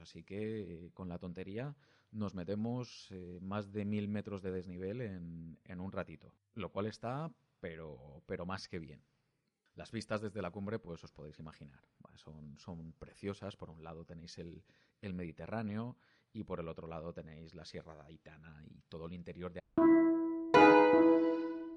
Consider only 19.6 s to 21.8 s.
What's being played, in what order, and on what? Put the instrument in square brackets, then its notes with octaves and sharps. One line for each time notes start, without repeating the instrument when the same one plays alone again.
[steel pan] E4
[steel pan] D#4 G#4 F5 [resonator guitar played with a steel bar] B4
[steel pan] E4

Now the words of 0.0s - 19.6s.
Así que eh, con la tontería nos metemos eh, más de 1.000 metros de desnivel en, en, un ratito, lo cual está, pero, pero más que bien. Las vistas desde la cumbre, pues os podéis imaginar, son, son preciosas. Por un lado tenéis el, el, Mediterráneo y por el otro lado tenéis la Sierra de Aitana y todo el interior de